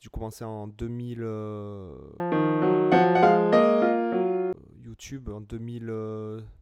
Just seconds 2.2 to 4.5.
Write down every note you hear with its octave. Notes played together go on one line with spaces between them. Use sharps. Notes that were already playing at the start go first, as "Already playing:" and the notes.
Already playing: F3
D#3
F#3
F3 F#5
F#5
G#3 F5
A#3 D#5
F4
F#3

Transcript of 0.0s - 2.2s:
dû commencer en 2000 euh,